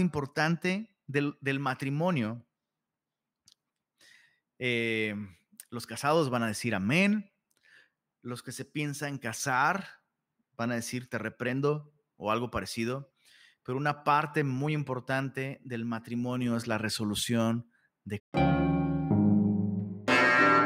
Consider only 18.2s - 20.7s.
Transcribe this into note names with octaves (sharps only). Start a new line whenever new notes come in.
D2 D#3 F3 C#4 G5
G#2 F#3
B2 C4 A4 C5 D5 C6
E2 D4 G4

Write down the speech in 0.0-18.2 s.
importante del, matrimonio, eh, los casados van a decir amén, los que se piensan casar van a decir te reprendo o algo parecido pero una parte muy importante del matrimonio es la resolución de